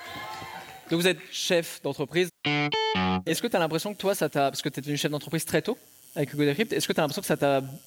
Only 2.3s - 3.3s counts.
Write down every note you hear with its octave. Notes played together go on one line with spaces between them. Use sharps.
D3
A4
F#2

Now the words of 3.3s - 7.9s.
Est-ce que tu as l'impression que toi, ça t'a. Parce que tu étais une chef d'entreprise très tôt avec Hugo Decrypt, est-ce que tu as l'impression que ça t'a